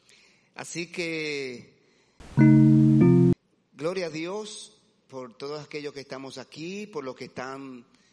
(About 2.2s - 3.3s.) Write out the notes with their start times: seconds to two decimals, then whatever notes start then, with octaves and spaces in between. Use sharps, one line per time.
2.37 C#3 A3 D#4
3.01 C3 F3 C4 F4